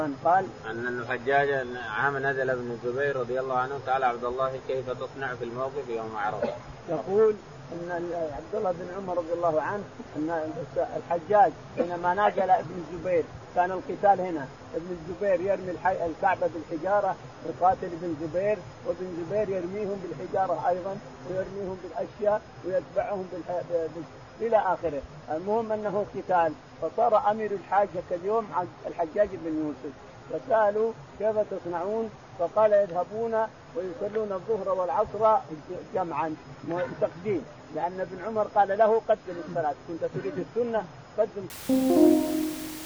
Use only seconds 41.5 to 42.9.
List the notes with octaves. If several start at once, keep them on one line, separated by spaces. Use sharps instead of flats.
C4
F4
D#4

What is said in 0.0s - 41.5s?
عنه قال أن الحجاج عام نزل ابن الزبير رضي الله عنه. قال عبد الله كيف تصنع في الموقف يوم عرفة؟ يقول إن عبد الله بن عمر رضي الله عنه أن الحجاج حينما نازل ابن الزبير كان القتال هنا. ابن الزبير يرمي الحي... الكعبة بالحجارة يقاتل ابن زبير وابن زبير يرميهم بالحجارة أيضا ويرميهم بالأشياء ويتبعهم بالح... بال... إلى آخره، المهم أنه قتال. فصار أمير الحاج اليوم الحجاج بن يوسف. فسألوا كيف تصنعون؟ فقال يذهبون ويصلون الظهر والعصر جمعا تقديم. لأن ابن عمر قال له قدم الصلاة. كنت تريد السنة قدم